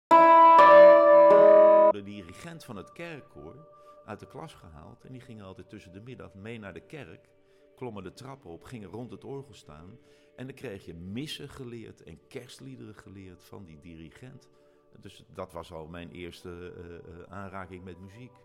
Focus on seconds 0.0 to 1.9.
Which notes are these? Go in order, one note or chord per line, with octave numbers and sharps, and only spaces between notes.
E4
D5
G#3